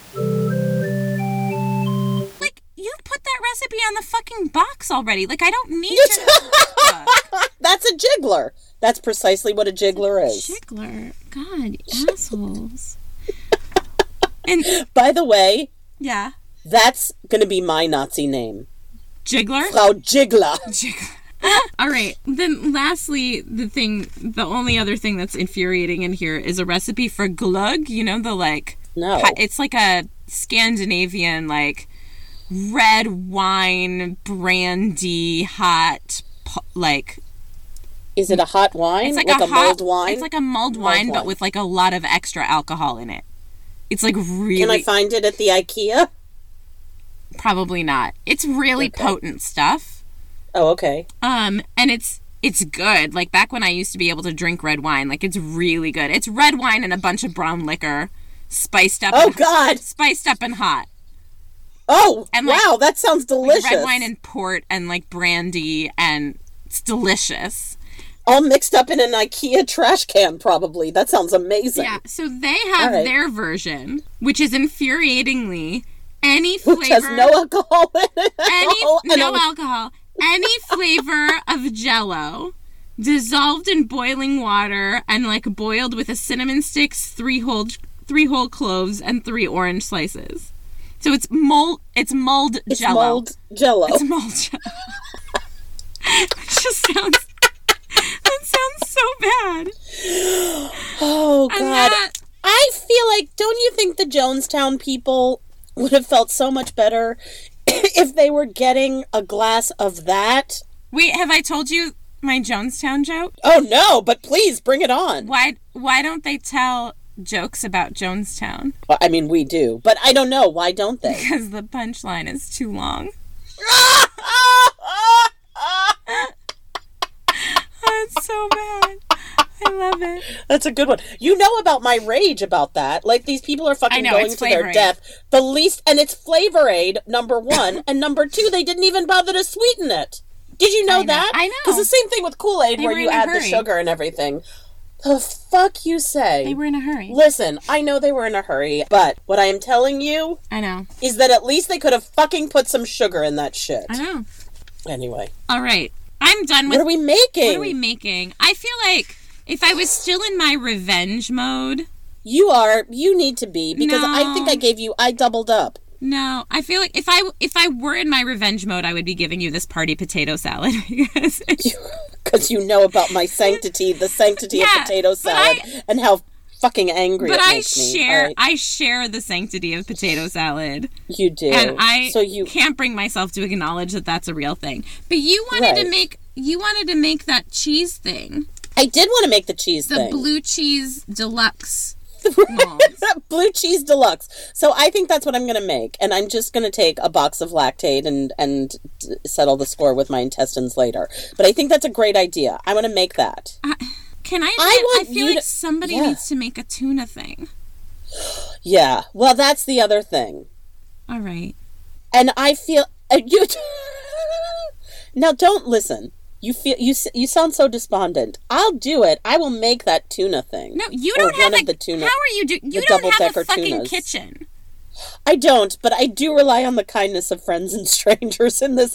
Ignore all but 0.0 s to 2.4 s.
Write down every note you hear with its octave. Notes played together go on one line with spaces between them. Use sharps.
C3 E3 G3 A4
C5
C3 G3 D5
G5
C3 G3 A5
C6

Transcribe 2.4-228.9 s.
like you put that recipe on the fucking box already. Like I don't need to. That's a jiggler. That's precisely what a jiggler is. Jiggler, God, assholes. And By the way, yeah, that's going to be my Nazi name. Jiggler. Frau Jiggler. Jiggler. All right. Then, lastly, the thing, the only other thing that's infuriating in here is a recipe for glug. You know, the like, No. pi- it's like a Scandinavian, like, red wine, brandy, hot, like, Is it a hot wine? it's like, a, a, hot, mulled wine? It's like a mulled wine, but with like a lot of extra alcohol in it. It's like really, Can I find it at the IKEA? Probably not. It's really Okay. potent stuff. Oh, okay. Um, and it's it's good. Like back when I used to be able to drink red wine, like it's really good. It's red wine and a bunch of brown liquor, spiced up. Oh God! spiced up and hot. Oh And, like, wow, that sounds delicious. Red wine and port and like brandy, and it's delicious. all mixed up in an IKEA trash can. Probably that sounds amazing. Yeah. So they have right. their version, which is infuriatingly any flavor. Which has no alcohol in it. any no alcohol, any flavor of Jello, dissolved in boiling water and like boiled with a cinnamon sticks, three whole three whole cloves, and three orange slices. So it's mold. It's mulled It's Jello. mulled Jello. It's mulled Jello. it just sounds. That sounds so bad. oh God! That I feel like, don't you think the Jonestown people would have felt so much better if they were getting a glass of that? wait, have I told you my Jonestown joke? Oh no! But please bring it on. Why? Why don't they tell jokes about Jonestown? Well, I mean, we do, but I don't know. Why don't they? Because the punchline is too long. That's so bad. I love it. That's a good one. You know about my rage about that. Like these people are fucking know, going to their death. The least, and it's Flavor Aid number one, and number two, they didn't even bother to sweeten it. Did you know, I know. that? I know. Because the same thing with Kool Aid, where you add the sugar and everything. The fuck you say? They were in a hurry. Listen, I know they were in a hurry, but what I am telling you I know. is that at least they could have fucking put some sugar in that shit. I know. Anyway, All right. I'm done with. what are we making? what are we making? I feel like if I was still in my revenge mode, you are. You need to be because I think I gave you. I doubled up. no, I feel like if I if I were in my revenge mode, I would be giving you this party potato salad because you know about my sanctity, the sanctity Yeah, of potato salad, I- and how fucking angry but it I share Alright, I share the sanctity of potato salad. you do, and I so you can't bring myself to acknowledge that that's a real thing. But you wanted to make you wanted to make that cheese thing, I did want to make the cheese the thing, blue cheese deluxe. blue cheese deluxe. So I think that's what I'm going to make, and I'm just going to take a box of Lactaid and and settle the score with my intestines later. But I think that's a great idea. I want to make that. Can I? I I, want feel like to- somebody yeah. needs to make a tuna thing. Yeah. Well, that's the other thing, All right. and I feel uh, you. now, don't listen. You feel you you sound so despondent. I'll do it. I will make that tuna thing. No, you don't have a. the tuna- how are you do? You don't have a fucking tunas. kitchen. I don't, but I do rely on the kindness of friends and strangers in this